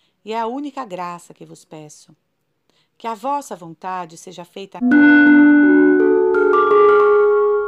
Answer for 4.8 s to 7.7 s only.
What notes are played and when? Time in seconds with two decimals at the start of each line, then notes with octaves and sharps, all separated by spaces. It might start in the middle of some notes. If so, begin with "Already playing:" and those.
Already playing: B3
4.91 D4 F#6
5.27 D4
5.63 F#4
6.00 A4
6.34 G#4 F6
6.53 D6
6.71 G#4 C#6
6.89 F6
7.00 C#6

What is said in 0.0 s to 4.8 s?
e é a única graça que vos peço. Que a vossa vontade seja feita